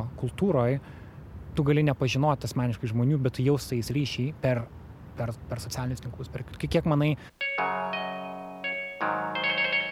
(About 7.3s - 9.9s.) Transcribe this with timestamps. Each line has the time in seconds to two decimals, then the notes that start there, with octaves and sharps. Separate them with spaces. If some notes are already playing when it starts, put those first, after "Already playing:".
7.41 C#5
7.58 F#2 C#3 F#3
7.93 D#5
8.64 C#5
9.01 G#2 D#3 F#3
9.35 C5
9.44 C#5
9.50 C5
9.58 C#5
9.64 C5
9.73 C#5